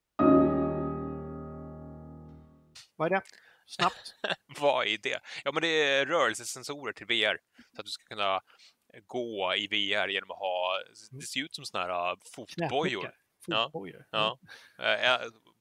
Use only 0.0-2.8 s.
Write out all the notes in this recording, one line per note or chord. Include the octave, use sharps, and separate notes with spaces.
D#1 D#3 C#4 D#5 D#6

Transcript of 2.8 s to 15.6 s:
Vad är det? Snabbt. Vad är det? Ja, men det är rörelsesensorer till VR. Så att du ska kunna gå i VR genom att ha... Det ser ut som såna här äh, fotbojor. Knäpuckar. Ja. Fotbojor. Ja. Eh, en